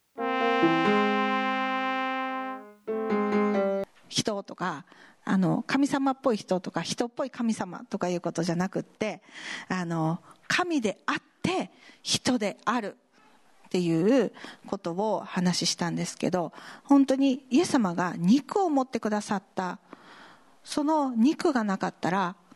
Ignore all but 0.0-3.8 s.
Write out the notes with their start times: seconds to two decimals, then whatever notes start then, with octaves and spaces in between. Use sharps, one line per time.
0.18 A#3 C4
0.40 A#3
0.62 E3
0.85 G#3
2.87 A3 C4
3.10 G#3
3.32 G#3
3.54 G3